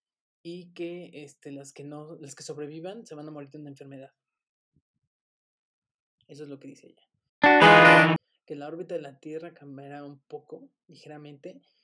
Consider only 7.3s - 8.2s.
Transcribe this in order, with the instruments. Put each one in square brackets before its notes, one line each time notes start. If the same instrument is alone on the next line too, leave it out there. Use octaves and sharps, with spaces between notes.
[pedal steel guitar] D4 F#4
[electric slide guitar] E3 D#4 [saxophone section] G#3 [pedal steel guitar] F4 G#4 B4
[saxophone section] D4 D#5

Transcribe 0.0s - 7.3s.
y que este, las que no, las que sobrevivan se van a morir de una enfermedad. Eso es lo que dice ella.